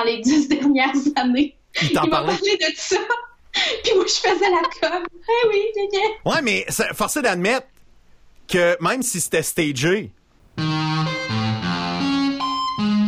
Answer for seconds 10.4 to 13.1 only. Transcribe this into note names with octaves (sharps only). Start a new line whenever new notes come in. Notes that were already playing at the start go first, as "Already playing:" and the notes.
D#3
C5
A2
F2
C#4
C6
G#3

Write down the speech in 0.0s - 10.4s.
les dix dernières années, Il t'en m'a parlé de ça. Puis moi, je faisais la com. Eh oui. Ouais, mais forcé d'admettre que même si c'était stagé,